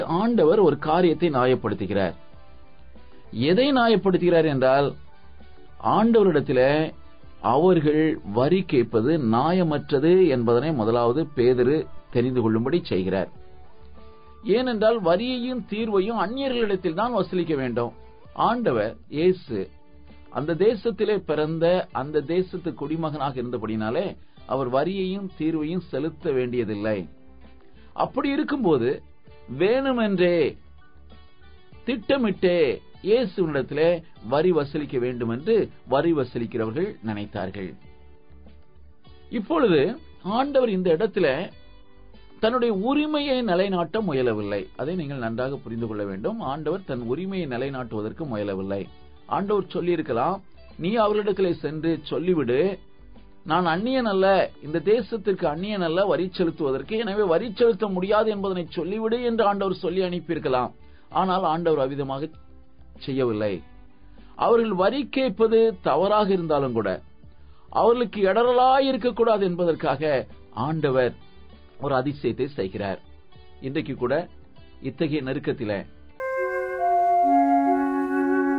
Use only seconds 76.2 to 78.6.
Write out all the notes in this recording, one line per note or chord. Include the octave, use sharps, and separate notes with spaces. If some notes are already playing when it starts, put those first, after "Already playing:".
Already playing: C5
F#4
F5
C#4
F#4
C#4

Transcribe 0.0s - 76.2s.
ஆண்டவர் ஒரு காரியத்தை நியாயப்படுத்துகிறார். எதை நியாயப்படுத்துகிறார் என்றால் ஆண்டவரிடத்தில் அவர்கள் வரி கேட்பது நியாயமற்றது என்பதனை முதலாவது பேதரு தெரிந்து கொள்ளும்படி செய்கிறார். ஏனென்றால் வரியையும் தீர்வையும் அந்நியர்களிடத்தில் தான் வசூலிக்க வேண்டும். ஆண்டவர் இயேசு அந்த தேசத்திலே பிறந்த அந்த தேசத்து குடிமகனாக இருந்தபடினாலே அவர் வரியையும் தீர்வையும் செலுத்த வேண்டியதில்லை. அப்படி இருக்கும்போது வேணுமென்றே திட்டமிட்டே இயேசுவிடத்திலே வரி வசூலிக்க வேண்டும் என்று வரி வசூலிக்கிறவர்கள் நினைத்தார்கள். இப்பொழுது ஆண்டவர் இந்த இடத்துல தன்னுடைய உரிமையை நிலைநாட்ட முயலவில்லை. அதை நீங்கள் நன்றாக புரிந்து கொள்ள வேண்டும். ஆண்டவர் தன் உரிமையை நிலைநாட்டுவதற்கு முயலவில்லை. ஆண்டவர் சொல்லியிருக்கலாம் நீ அவர்களிடத்திலே சென்று சொல்லிவிடு. நான் அந்நியன் அல்ல. இந்த தேசத்திற்கு அந்நியன் அல்ல வரி செலுத்துவதற்கு. எனவே வரி செலுத்த முடியாது என்பதனை சொல்லிவிடு என்று ஆண்டவர் சொல்லி அனுப்பியிருக்கலாம். ஆனால் ஆண்டவர் அவ்விதமாக செய்யவில்லை. அவர்கள் வரி கேட்பது தவறாக இருந்தாலும் கூட அவர்களுக்கு இடரலாய் இருக்கக்கூடாது என்பதற்காக ஆண்டவர் ஒரு அதிசயத்தை செய்கிறார். இன்றைக்கு கூட இத்தகைய நெருக்கத்தில